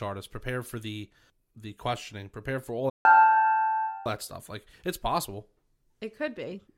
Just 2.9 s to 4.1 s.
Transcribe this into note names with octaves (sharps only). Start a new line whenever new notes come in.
G5 A5 F6 G6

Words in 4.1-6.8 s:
that stuff. Like it's possible. It could be.